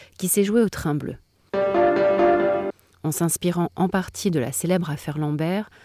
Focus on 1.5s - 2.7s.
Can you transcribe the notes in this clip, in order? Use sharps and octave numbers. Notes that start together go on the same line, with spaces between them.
G3
D4 F4
G3
D4 F4
G3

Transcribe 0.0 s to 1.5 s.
qui s'est joué au train bleu